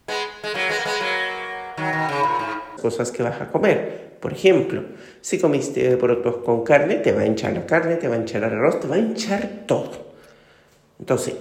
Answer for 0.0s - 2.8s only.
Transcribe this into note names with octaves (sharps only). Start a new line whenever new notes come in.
G#3 B3
G#3
F#3 A#3
G#3 B3
A#3
G#3 B3
F#3 A#3
D#3 F#3
B2 D#3
C#3
A#2
G#2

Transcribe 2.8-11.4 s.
cosas que vas a comer. Por ejemplo, si comiste porotos con carne, te va a hinchar la carne, te va a hinchar el arroz, te va a hinchar todo. Entonces,